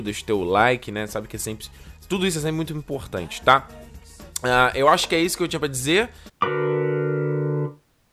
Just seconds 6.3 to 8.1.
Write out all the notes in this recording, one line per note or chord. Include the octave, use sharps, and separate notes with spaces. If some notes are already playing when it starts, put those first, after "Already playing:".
D3 F#4 A#4 B4 D6